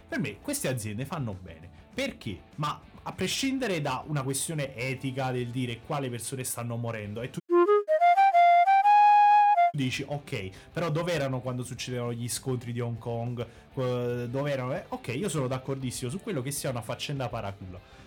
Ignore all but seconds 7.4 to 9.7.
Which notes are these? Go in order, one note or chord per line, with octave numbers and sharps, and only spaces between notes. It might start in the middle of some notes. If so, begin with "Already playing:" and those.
F4
G#4
D#5
F5
G5
F5
G5
G#5
F5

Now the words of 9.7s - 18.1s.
dici ok, però dove erano quando succedevano gli scontri di Hong Kong? Dove erano? Eh, ok, io sono d'accordissimo su quello che sia una faccenda paraculo.